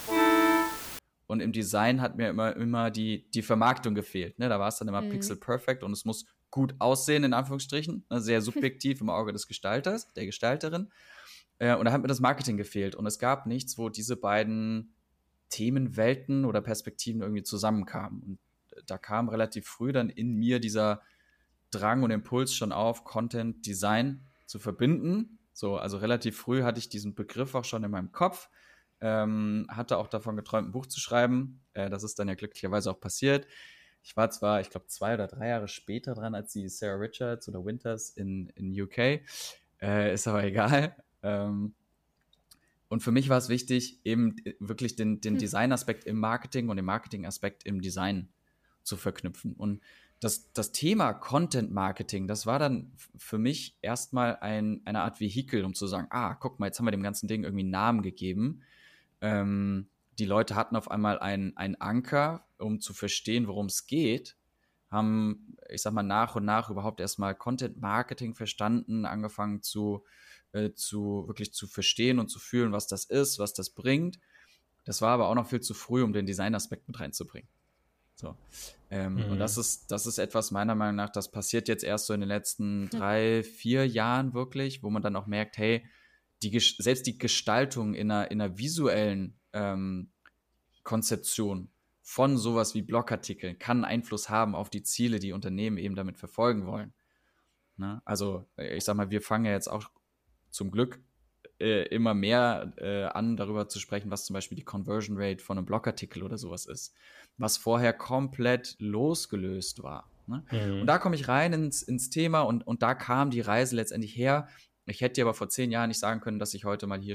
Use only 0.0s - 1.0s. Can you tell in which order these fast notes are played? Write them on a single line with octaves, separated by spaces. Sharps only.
A3 E4 D#4 A4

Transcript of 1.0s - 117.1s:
Und im Design hat mir immer, immer die, die Vermarktung gefehlt. Ne? Da war es dann immer mhm. pixel perfect und es muss gut aussehen, in Anführungsstrichen. Ne? Sehr subjektiv im Auge des Gestalters, der Gestalterin. Äh, und da hat mir das Marketing gefehlt. Und es gab nichts, wo diese beiden Themenwelten oder Perspektiven irgendwie zusammenkamen. Und da kam relativ früh dann in mir dieser Drang und Impuls schon auf, Content, Design zu verbinden. So, also relativ früh hatte ich diesen Begriff auch schon in meinem Kopf, ähm, hatte auch davon geträumt, ein Buch zu schreiben. Äh, das ist dann ja glücklicherweise auch passiert. Ich war zwar, ich glaube, zwei oder drei Jahre später dran als die Sarah Richards oder Winters in, in UK. Äh, ist aber egal. Ähm, und für mich war es wichtig, eben wirklich den, den hm. Design-Aspekt im Marketing und den Marketing-Aspekt im Design zu verknüpfen. Und das, das Thema Content Marketing, das war dann für mich erstmal ein, eine Art Vehikel, um zu sagen, ah, guck mal, jetzt haben wir dem ganzen Ding irgendwie einen Namen gegeben. Ähm, die Leute hatten auf einmal einen, einen Anker, um zu verstehen, worum es geht, haben, ich sag mal, nach und nach überhaupt erstmal Content Marketing verstanden, angefangen zu, äh, zu wirklich zu verstehen und zu fühlen, was das ist, was das bringt. Das war aber auch noch viel zu früh, um den Design-Aspekt mit reinzubringen. So. Ähm, mhm. Und das ist, das ist etwas meiner Meinung nach, das passiert jetzt erst so in den letzten drei, vier Jahren wirklich, wo man dann auch merkt, hey, die, selbst die Gestaltung in einer, in einer visuellen ähm, Konzeption von sowas wie Blogartikeln kann Einfluss haben auf die Ziele, die Unternehmen eben damit verfolgen wollen. Ne? Also ich sag mal, wir fangen ja jetzt auch zum Glück äh, immer mehr äh, an, darüber zu sprechen, was zum Beispiel die Conversion Rate von einem Blogartikel oder sowas ist, was vorher komplett losgelöst war. Ne? Mhm. Und da komme ich rein ins, ins Thema und, und da kam die Reise letztendlich her. Ich hätte dir aber vor zehn Jahren nicht sagen können, dass ich heute mal hier